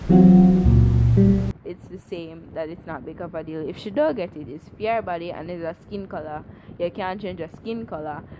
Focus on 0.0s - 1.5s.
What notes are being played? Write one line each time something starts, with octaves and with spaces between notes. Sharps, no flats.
E3 F#3 C4 F4 F#4
C#2 A#2
G3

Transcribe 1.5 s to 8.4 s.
It's the same that it's not big of a deal if she don't get it. It's fair body and it's a skin color. You can't change a skin color,